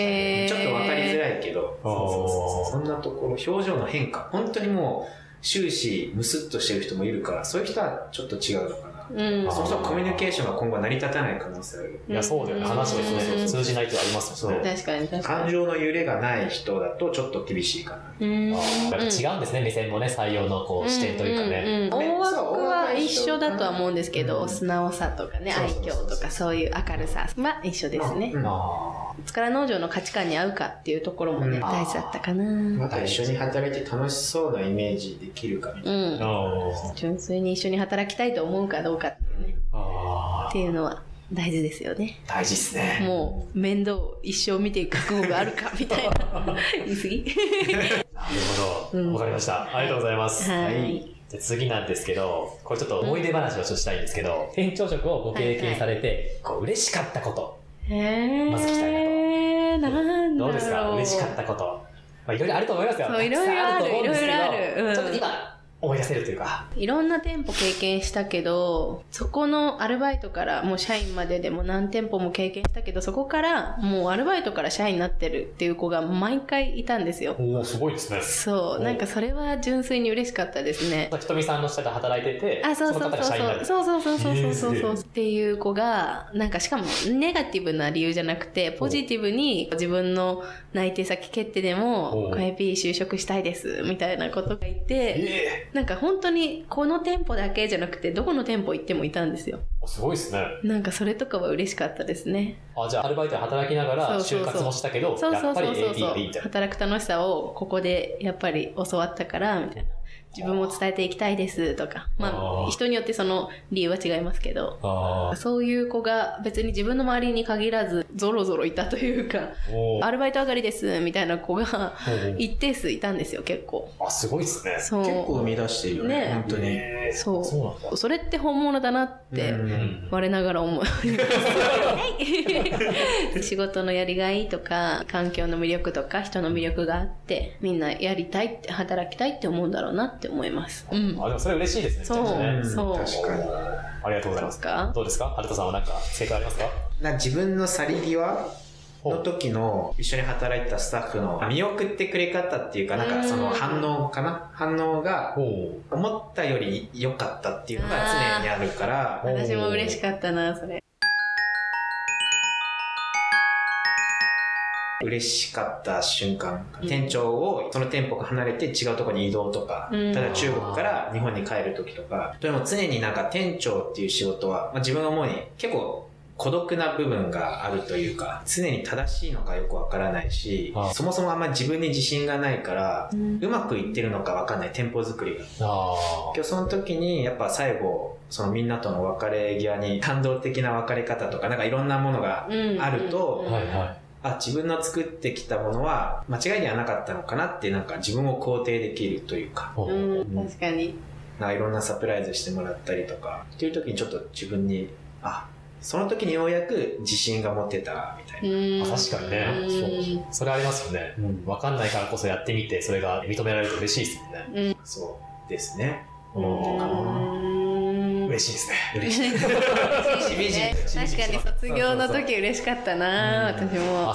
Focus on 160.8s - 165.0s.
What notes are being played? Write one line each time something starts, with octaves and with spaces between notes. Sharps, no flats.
G#5 G#6
F#6
G#5 A#6
F#6
A#5
F#6
A#5 D#7
F#7
F#6
D#7
A#5 D#7
D#6 F#6
A#5
D#6 F#6
G#5 C#7
C#6 F#6 G#6
G#5
C#6 F#6
A#5 A#6
D#7
F#6
D#7
A#5 A#6
F#6
G#5
D#6 F#6